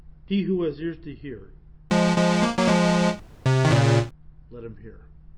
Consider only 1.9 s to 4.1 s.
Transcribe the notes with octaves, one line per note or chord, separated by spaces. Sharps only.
F3 G#3
F3 G#3
A#3
F#3 A#3
F3 G#3
C3
D#3
A#2 C#3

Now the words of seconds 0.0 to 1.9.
He who has ears to hear,